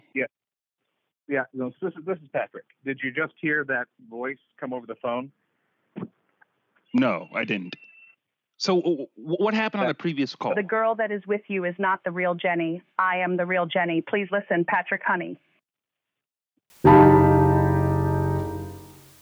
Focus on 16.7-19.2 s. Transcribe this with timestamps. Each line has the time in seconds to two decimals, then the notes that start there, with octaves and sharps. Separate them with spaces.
16.84 F#1 D#4 G4 F5 A5 B5